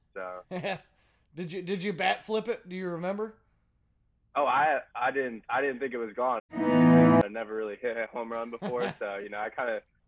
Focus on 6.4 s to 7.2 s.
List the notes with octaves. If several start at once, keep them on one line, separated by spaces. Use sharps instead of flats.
A2 E3 B3 D#4